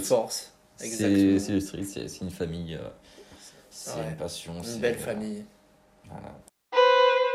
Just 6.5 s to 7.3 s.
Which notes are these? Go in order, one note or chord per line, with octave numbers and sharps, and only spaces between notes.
B4 C5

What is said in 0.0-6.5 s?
de force. C'est, le street, c'est, une famille, euh, c'est Ouais. une passion. Une belle famille. voilà.